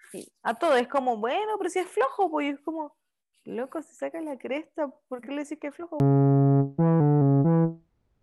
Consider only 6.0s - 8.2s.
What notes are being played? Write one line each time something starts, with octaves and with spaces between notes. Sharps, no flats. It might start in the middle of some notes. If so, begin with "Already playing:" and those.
Already playing: C#3
E3
D3
C#3
E3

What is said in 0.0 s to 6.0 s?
Sí. A todos. Es como, bueno, pero si es flojo, pues es como, loco, se saca la cresta. ¿Por qué le decís que es flojo?